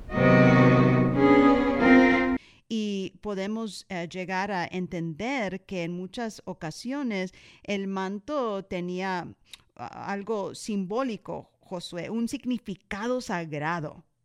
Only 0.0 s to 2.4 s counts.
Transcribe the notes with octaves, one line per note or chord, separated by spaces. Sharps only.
C3 D#3 F#3 B3 F#4 D#5
B3 C#4 D4 G#4
C4 F4 A#4 F5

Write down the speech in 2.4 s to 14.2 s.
Y podemos eh, llegar a entender que en muchas ocasiones el manto tenía algo simbólico, Josué, un significado sagrado.